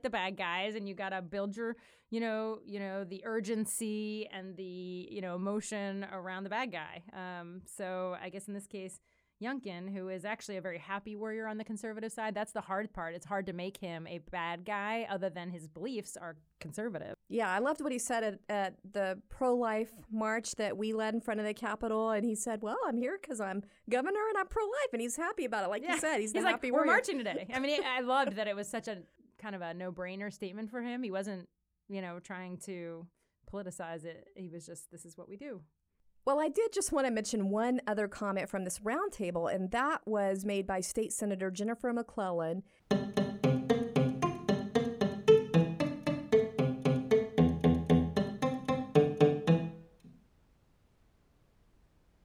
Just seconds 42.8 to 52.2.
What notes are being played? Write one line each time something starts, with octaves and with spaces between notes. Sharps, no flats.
G3
G3
C3
A#3
C3
F4
G3
A#3
G3
A4
E3
D4
D4
A3
C3
C3
A3
E2
E2
E2
G3
C4
C4
D3
D3
E3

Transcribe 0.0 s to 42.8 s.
the bad guys, and you got to build your, you know, you know, the urgency and the you know emotion around the bad guy. Um, so I guess in this case, Youngkin, who is actually a very happy warrior on the conservative side. That's the hard part. It's hard to make him a bad guy other than his beliefs are conservative. Yeah, I loved what he said at, at the pro life march that we led in front of the Capitol. And he said, Well, I'm here because I'm governor and I'm pro life. And he's happy about it. Like yeah. you said, he's, he's like, happy We're marching today. I mean, I loved that it was such a kind of a no brainer statement for him. He wasn't, you know, trying to politicize it. He was just, This is what we do. Well, I did just want to mention one other comment from this roundtable, and that was made by State Senator Jennifer McClellan,